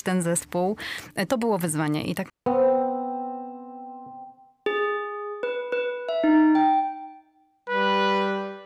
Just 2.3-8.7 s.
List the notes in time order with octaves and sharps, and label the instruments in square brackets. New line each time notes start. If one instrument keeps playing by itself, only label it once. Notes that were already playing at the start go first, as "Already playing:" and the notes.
[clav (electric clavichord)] B3 [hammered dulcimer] C4
[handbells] G#4
B4
B4
E5
D#4
G5
[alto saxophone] G3 [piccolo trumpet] B4